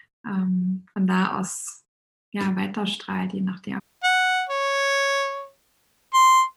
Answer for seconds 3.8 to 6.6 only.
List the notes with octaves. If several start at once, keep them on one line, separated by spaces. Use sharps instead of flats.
F#5
C#5
C6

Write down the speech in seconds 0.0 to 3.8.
ähm, von da aus ja, weiterstrahlt, je nachdem.